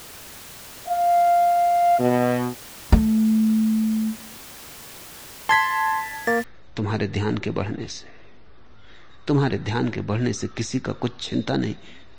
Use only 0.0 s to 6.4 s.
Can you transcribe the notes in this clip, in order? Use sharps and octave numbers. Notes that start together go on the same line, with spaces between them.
F5
B2
A3
A5 C6 G#6 B6
A#3 A6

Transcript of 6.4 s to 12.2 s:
तुम्हारे ध्यान के बढ़ने से। तुम्हारे ध्यान के बढ़ने से किसी का कुछ चिंता नहीं।